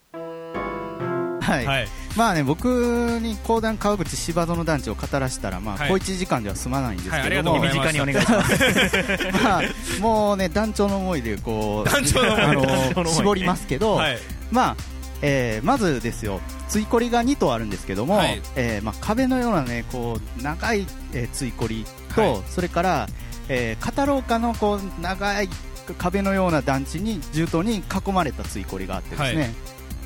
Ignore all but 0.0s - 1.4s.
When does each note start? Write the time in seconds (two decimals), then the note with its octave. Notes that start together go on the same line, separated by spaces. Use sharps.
0.14 E3 E4
0.54 G1 G3 G#3 F4 C#5
1.00 C3 F3 E4 F4 F5